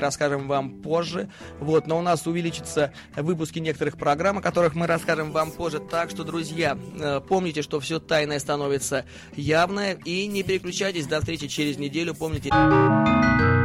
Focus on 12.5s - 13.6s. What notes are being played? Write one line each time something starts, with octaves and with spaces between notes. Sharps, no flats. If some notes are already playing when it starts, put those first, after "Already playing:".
A1 D3 D#4 C#5 G#5 C#6 D#6 F#6
A#2 F3 G4 G#5 A#5
A3
E2 B3 D#6 C7 D#7
C2 F#2 B2 F#6 B6
F#2 B2 A#4 E6 G6